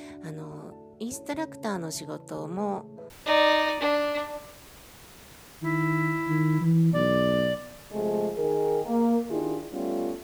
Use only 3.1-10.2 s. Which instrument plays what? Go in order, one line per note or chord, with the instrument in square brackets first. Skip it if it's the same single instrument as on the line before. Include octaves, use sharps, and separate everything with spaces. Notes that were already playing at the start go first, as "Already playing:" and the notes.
[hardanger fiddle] D#4 D5
D4
[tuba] D#3 [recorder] E4
[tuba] D#3
E3
[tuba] B1 [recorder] D5
[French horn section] C3 F3 G#3 A3 G#4
D#3 G#4 A#4
A#3
D#3 D4 E4 F4 G4 G#4
G3 A3 B3 C#4 F4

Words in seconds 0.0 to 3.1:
あのインストラクターの仕事も